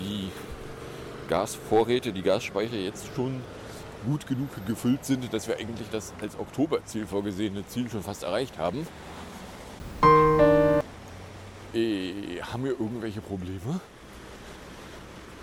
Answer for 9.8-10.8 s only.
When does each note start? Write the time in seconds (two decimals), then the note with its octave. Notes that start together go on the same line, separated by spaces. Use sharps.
10.03 D#3 C6
10.39 D4